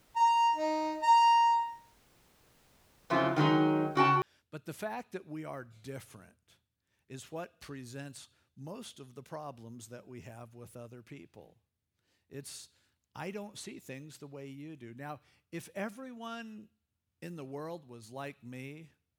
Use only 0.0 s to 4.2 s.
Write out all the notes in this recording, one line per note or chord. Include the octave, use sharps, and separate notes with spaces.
A#5
D#4
A#5
F2 C#3 F3 F#3 E4 F4
D#3 F#3 G#3 D#4
C#3 F#4 G5 A5